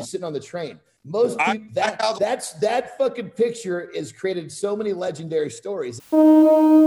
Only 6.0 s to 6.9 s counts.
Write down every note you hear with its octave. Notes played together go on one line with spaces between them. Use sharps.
D#4
D#4